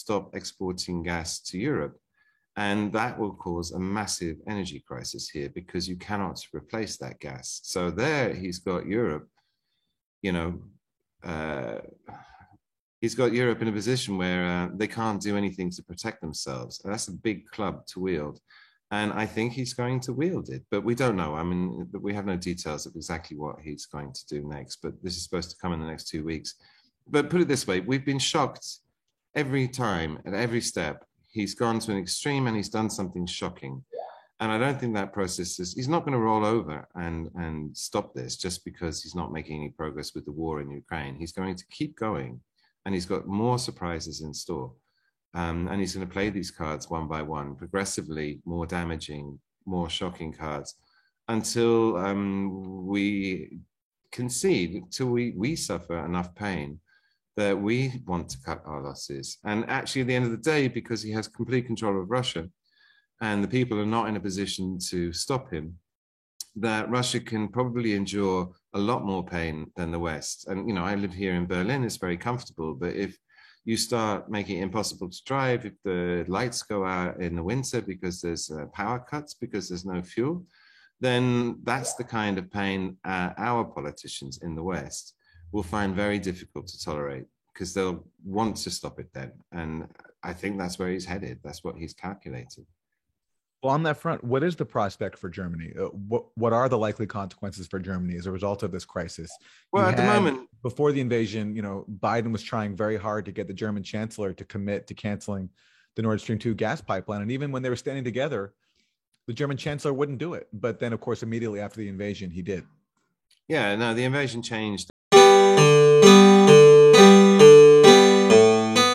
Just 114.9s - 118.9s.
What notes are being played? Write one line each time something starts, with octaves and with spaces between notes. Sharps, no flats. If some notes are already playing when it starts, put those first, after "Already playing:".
G3 B3
D3
G3 B3
D3
G3 B3
D3
G3 B3
A2
B3